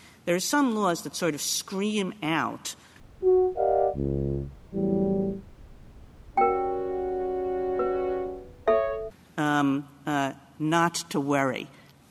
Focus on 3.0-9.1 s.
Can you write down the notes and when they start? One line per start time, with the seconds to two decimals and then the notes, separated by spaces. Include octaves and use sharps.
3.23 F#4
3.57 G4 A#4 D5 D#5 F5 F#5
3.96 C#2
4.73 E2 A2 E3 F#3 G3
6.37 G3 C#4 F#4 A#4 G5
7.79 B4
8.68 A4 C#5 E5